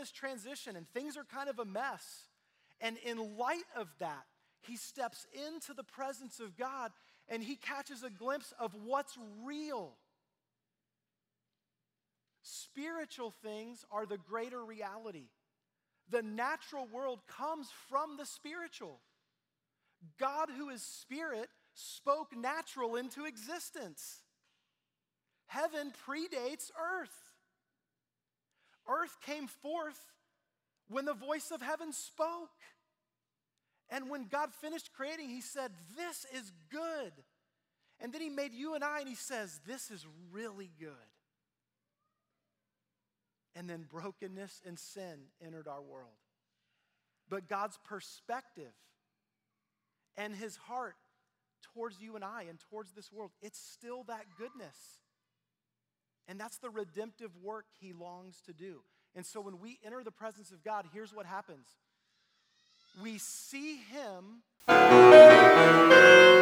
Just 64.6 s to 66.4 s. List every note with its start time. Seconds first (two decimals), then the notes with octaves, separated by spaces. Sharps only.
64.69 A2 D3 F#3 B3 B4 F5
64.89 B2
65.12 D#4
65.29 A#2 D#4 E4 F#4 G4
65.56 E3
65.91 A#2 F#3 F#4 C5